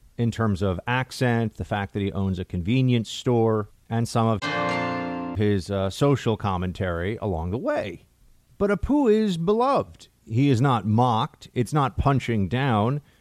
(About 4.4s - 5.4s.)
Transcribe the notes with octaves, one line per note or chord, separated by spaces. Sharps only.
F2 A#2 D4 C5
A#4 F5 A5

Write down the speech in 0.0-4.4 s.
in terms of accent, the fact that he owns a convenience store, and some of